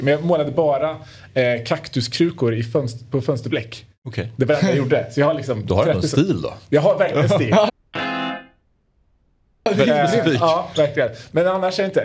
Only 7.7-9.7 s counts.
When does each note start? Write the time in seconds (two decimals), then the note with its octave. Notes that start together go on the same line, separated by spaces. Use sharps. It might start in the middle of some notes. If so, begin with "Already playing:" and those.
7.95 E3 G#3 C4 F4 G#4